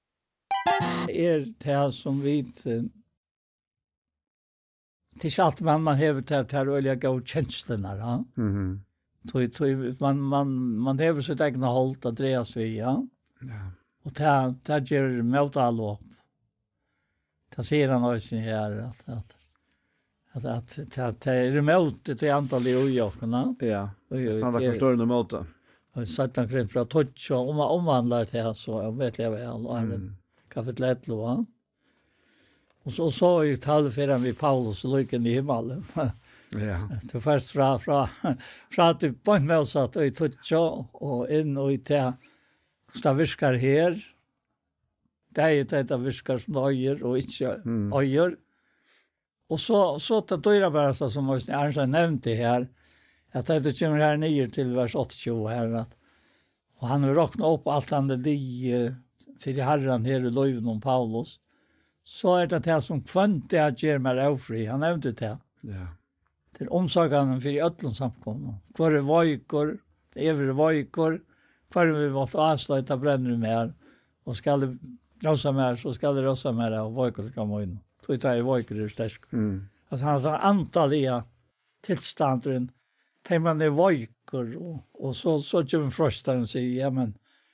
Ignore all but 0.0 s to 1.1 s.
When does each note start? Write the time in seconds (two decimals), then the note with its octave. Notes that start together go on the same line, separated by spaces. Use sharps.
0.51 G5 B5
0.67 F4 G4 F5 G#5 A5
0.81 F3 B3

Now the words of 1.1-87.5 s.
er det som vi det er ikke alt man man hever til det er øyelig gav kjenslene ja? mm -hmm. tog, tog, man, man, man hever sitt egne holdt at dreas vi ja? ja. og det, det gjør møte alle opp det sier han også her at, at at, at, at det er møte til antal i ojokarna. Ja. Det är några större emot en sattan kring fra Totjo, om man omvandlar til han, så jeg vet jeg vel, og han er kapitel 11, va? Og så så jeg tallet for han vi Paulus og lykken i himmelen. Ja. Det først fra, fra, fra at du på en måte satt i Totjo, og inn og i til, hvordan det virker her, det er det det virker som øyer og ikke øyer. Og så, så det døyre bare som Arnstein nevnte her, Jag det kommer här ner till vers 80 här att och han vill räkna upp allt han det i för herran här i löven om Paulus så är det det som kvant det att göra mer avfri. han inte det. Ja. Till omsakan för i öllum samkomna. Kvar är vojkor, över vojkor, kvar vi vart avsluta bränner mer och skall rosa mer så skall rosa mer och kan komma in. Tog det i vojkor är stärsk. Mm. Alltså han har antaliga tillstånden Tänk man er vojkor og, og så, så kommer fröstaren og sier, ja men,